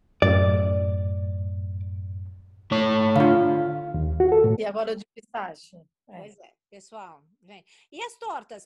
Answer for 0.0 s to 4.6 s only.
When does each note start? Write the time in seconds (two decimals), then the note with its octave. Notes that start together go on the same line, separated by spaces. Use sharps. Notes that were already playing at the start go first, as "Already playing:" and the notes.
0.22 F#2 A2 D5
2.72 A3 C#5
3.16 D3 F4 F5
3.94 D#2
4.20 F#4
4.32 A4
4.44 A2